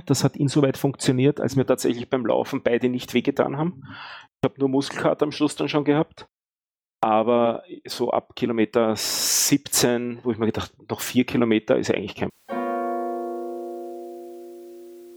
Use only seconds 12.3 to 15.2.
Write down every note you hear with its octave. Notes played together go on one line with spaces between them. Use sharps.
B3 F4 A#4 C#5 G5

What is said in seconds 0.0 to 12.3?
Das hat insoweit funktioniert, als mir tatsächlich beim Laufen beide nicht wehgetan haben. Ich habe nur Muskelkater am Schluss dann schon gehabt. Aber so ab Kilometer 17, wo ich mir gedacht, noch vier Kilometer ist eigentlich kein